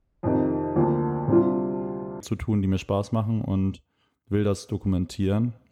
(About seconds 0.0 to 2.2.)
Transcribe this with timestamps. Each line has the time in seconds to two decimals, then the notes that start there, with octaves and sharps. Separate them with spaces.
0.23 F2 C3 D#3
0.76 D2 D3 F3 A#3
1.28 C3 G3 D4 F4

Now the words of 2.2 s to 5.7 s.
zu tun, die mir Spaß machen und will das dokumentieren,